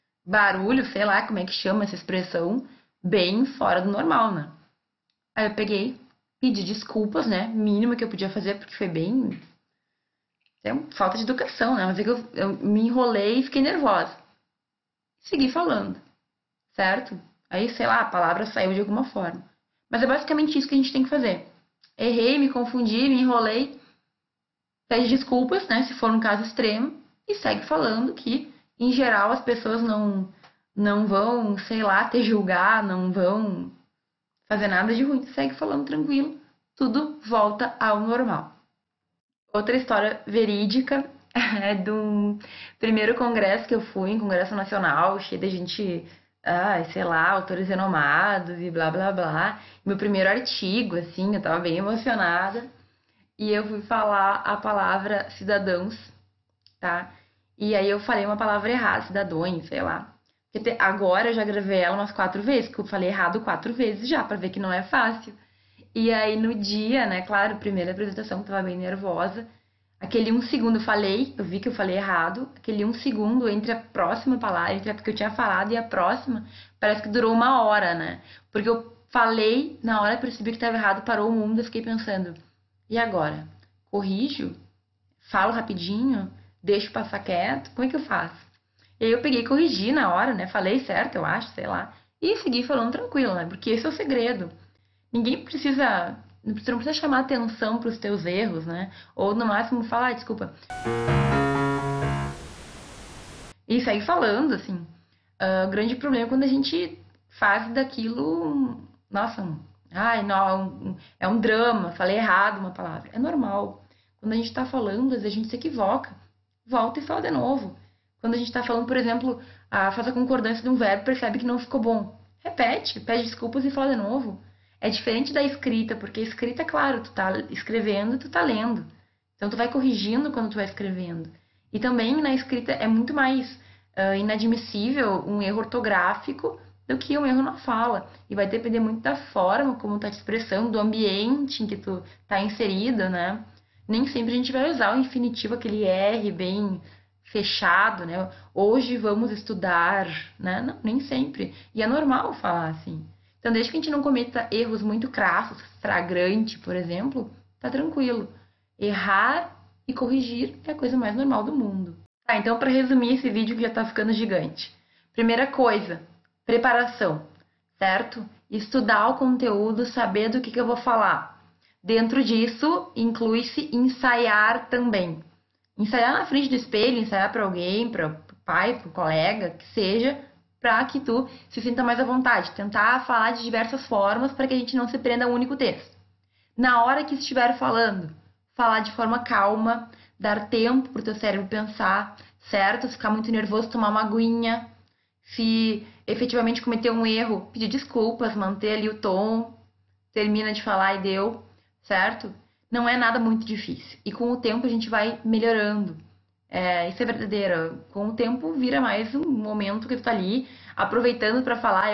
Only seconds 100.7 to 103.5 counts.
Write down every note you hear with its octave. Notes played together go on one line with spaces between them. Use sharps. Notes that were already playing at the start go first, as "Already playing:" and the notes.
Already playing: F#5
A#2
C#2
C#3
C#3
C#3
C#2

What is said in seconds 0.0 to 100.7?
barulho, sei lá como é que chama essa expressão, bem fora do normal, né? Aí eu peguei, pedi desculpas, né? Mínimo que eu podia fazer, porque foi bem. É uma falta de educação, né? Mas é que eu, eu me enrolei e fiquei nervosa. Segui falando, certo? Aí, sei lá, a palavra saiu de alguma forma. Mas é basicamente isso que a gente tem que fazer. Errei, me confundi, me enrolei. Pede desculpas, né? Se for um caso extremo. E segue falando que, em geral, as pessoas não, não vão, sei lá, te julgar, não vão fazer nada de ruim, segue falando tranquilo, tudo volta ao normal. Outra história verídica é do primeiro congresso que eu fui, congresso nacional, cheio de gente, ah, sei lá, autores renomados e blá blá blá. Meu primeiro artigo, assim, eu tava bem emocionada. E eu fui falar a palavra cidadãos, tá? E aí eu falei uma palavra errada, cidadões, sei lá. Agora eu já gravei ela umas quatro vezes, que eu falei errado quatro vezes já, para ver que não é fácil. E aí no dia, né, claro, primeira apresentação, tava bem nervosa. Aquele um segundo eu falei, eu vi que eu falei errado. Aquele um segundo entre a próxima palavra, entre a que eu tinha falado e a próxima, parece que durou uma hora, né? Porque eu falei, na hora percebi que estava errado, parou o mundo, eu fiquei pensando, e agora? Corrijo? Falo rapidinho? Deixo passar quieto? Como é que eu faço? E aí eu peguei e corrigi na hora, né? Falei certo, eu acho, sei lá. E segui falando tranquilo, né? Porque esse é o segredo. Ninguém precisa. Você não precisa chamar atenção para os teus erros, né? Ou no máximo falar, ah, desculpa.